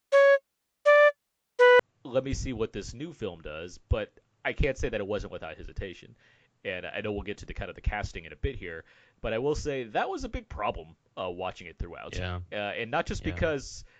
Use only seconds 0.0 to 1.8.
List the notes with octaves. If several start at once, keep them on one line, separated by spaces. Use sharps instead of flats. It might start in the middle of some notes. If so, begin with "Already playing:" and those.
C#5
D5
B4